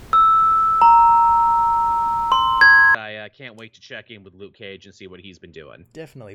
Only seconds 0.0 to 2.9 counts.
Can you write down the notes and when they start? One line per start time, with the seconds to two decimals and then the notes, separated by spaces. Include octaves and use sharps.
0.13 E6
0.82 A#5
2.32 C6
2.61 G#6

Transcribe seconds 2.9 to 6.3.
I uh, can't wait to check in with Luke Cage and see what he's been doing. Definitely.